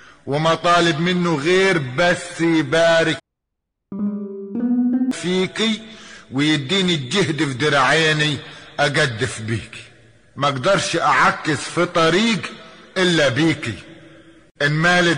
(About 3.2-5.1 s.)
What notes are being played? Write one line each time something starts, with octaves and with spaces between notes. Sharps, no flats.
G3
G#3
G3
A#3
B3
C4